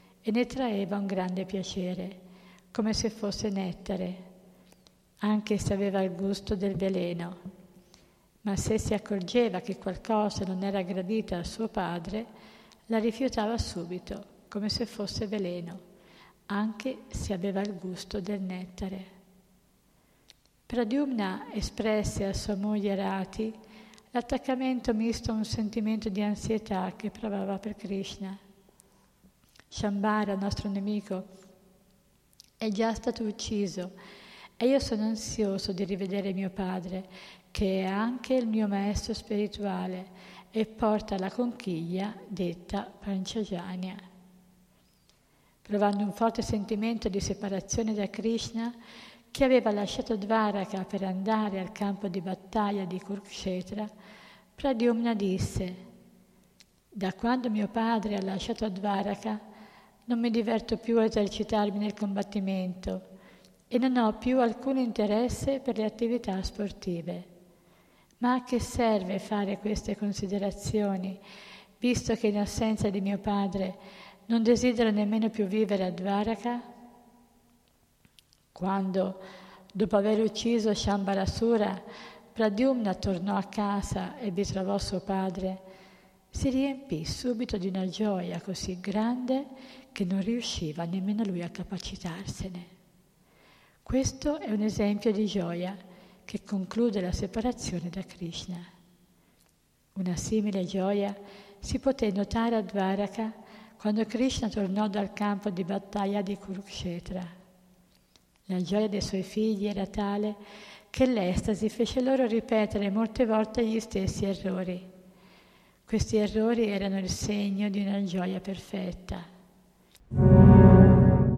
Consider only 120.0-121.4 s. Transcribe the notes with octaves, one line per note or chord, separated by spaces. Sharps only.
F#1 B1 F#3 G3